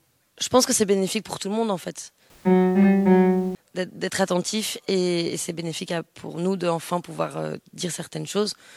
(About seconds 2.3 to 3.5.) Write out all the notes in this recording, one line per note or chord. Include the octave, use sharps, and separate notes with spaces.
F#3
G3
F#3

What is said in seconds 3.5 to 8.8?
d'être attentif. Et, c'est bénéfique pour nous de enfin pouvoir euh, dire certaines choses.